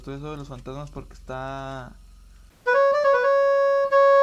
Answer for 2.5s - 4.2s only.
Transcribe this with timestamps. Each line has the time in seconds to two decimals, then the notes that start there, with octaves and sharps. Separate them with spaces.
2.67 B4
2.73 C#5
2.93 D5
3.04 C#5
3.13 B4
3.23 C#5
3.91 C#5